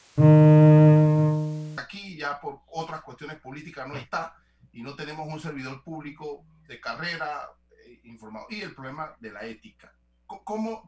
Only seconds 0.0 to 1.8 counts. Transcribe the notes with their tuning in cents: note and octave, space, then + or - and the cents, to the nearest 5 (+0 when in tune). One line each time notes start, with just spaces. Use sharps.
D#3 -30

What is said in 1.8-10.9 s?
aquí, ya por otras cuestiones políticas no está, y no tenemos un servidor público de carrera eh, informado. Y el problema de la ética. ¿Cómo,